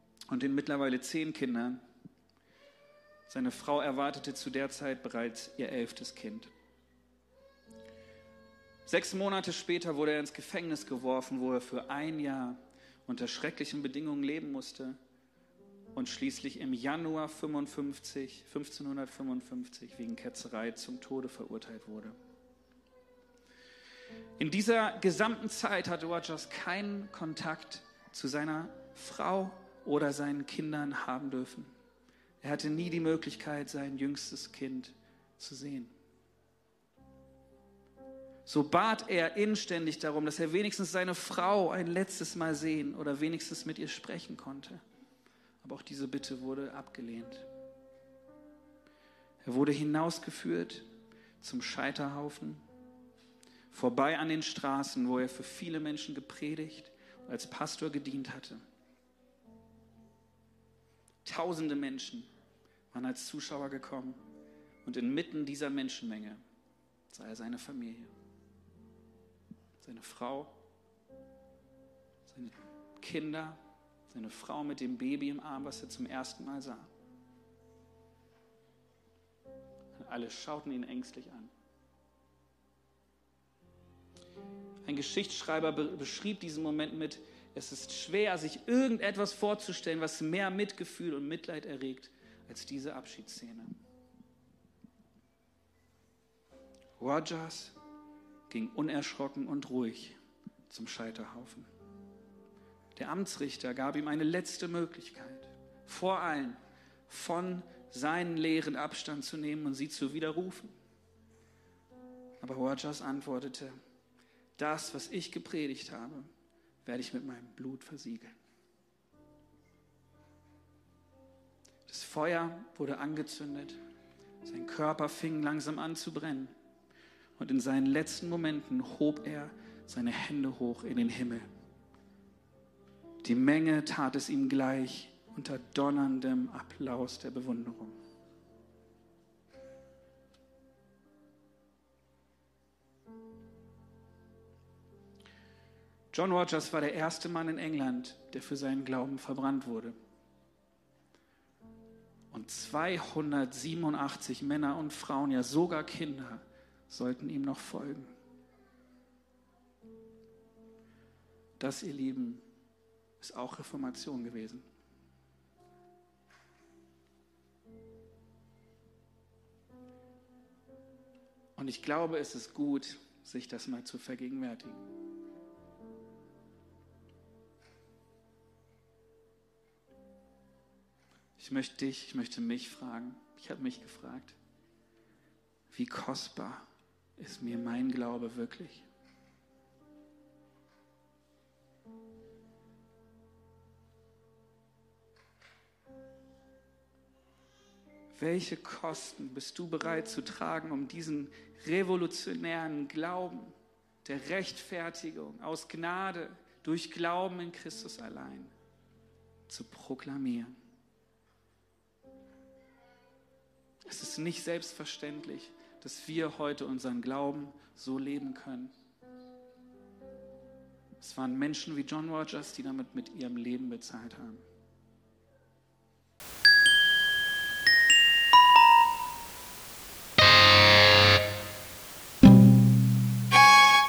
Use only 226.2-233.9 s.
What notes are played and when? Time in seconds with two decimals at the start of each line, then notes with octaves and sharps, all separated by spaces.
226.45 G#6
226.66 G7
227.67 A#6
227.90 F7
228.33 B5
228.56 A#5
230.19 C5 D#5
232.23 B2 G3 C4
233.32 G#5 C#6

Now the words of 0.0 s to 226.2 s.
und den mittlerweile zehn Kindern. Seine Frau erwartete zu der Zeit bereits ihr elftes Kind. Sechs Monate später wurde er ins Gefängnis geworfen, wo er für ein Jahr unter schrecklichen Bedingungen leben musste und schließlich im Januar 55, 1555 wegen Ketzerei zum Tode verurteilt wurde. In dieser gesamten Zeit hatte Rogers keinen Kontakt zu seiner Frau oder seinen Kindern haben dürfen. Er hatte nie die Möglichkeit, sein jüngstes Kind zu sehen. So bat er inständig darum, dass er wenigstens seine Frau ein letztes Mal sehen oder wenigstens mit ihr sprechen konnte. Aber auch diese Bitte wurde abgelehnt. Er wurde hinausgeführt zum Scheiterhaufen vorbei an den Straßen, wo er für viele Menschen gepredigt und als Pastor gedient hatte. Tausende Menschen waren als Zuschauer gekommen und inmitten dieser Menschenmenge sah er seine Familie, seine Frau, seine Kinder, seine Frau mit dem Baby im Arm, was er zum ersten Mal sah. alle schauten ihn ängstlich an. Ein Geschichtsschreiber beschrieb diesen Moment mit, es ist schwer, sich irgendetwas vorzustellen, was mehr Mitgefühl und Mitleid erregt als diese Abschiedsszene. Rogers ging unerschrocken und ruhig zum Scheiterhaufen. Der Amtsrichter gab ihm eine letzte Möglichkeit, vor allen von seinen Lehren Abstand zu nehmen und sie zu widerrufen. Aber Rogers antwortete, das, was ich gepredigt habe, werde ich mit meinem Blut versiegeln. Das Feuer wurde angezündet, sein Körper fing langsam an zu brennen und in seinen letzten Momenten hob er seine Hände hoch in den Himmel. Die Menge tat es ihm gleich unter donnerndem Applaus der Bewunderung. John Rogers war der erste Mann in England, der für seinen Glauben verbrannt wurde. Und 287 Männer und Frauen, ja sogar Kinder, sollten ihm noch folgen. Das, ihr Lieben, ist auch Reformation gewesen. Und ich glaube, es ist gut, sich das mal zu vergegenwärtigen. Ich möchte dich, ich möchte mich fragen. Ich habe mich gefragt, wie kostbar ist mir mein Glaube wirklich? Welche Kosten bist du bereit zu tragen, um diesen revolutionären Glauben der Rechtfertigung aus Gnade durch Glauben in Christus allein zu proklamieren? Es ist nicht selbstverständlich, dass wir heute unseren Glauben so leben können. Es waren Menschen wie John Rogers, die damit mit ihrem Leben bezahlt haben.